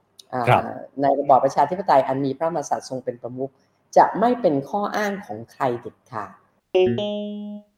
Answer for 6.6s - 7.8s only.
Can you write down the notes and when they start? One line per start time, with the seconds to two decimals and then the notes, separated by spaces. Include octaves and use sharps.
6.75 F#3
6.86 A#2
6.98 G#3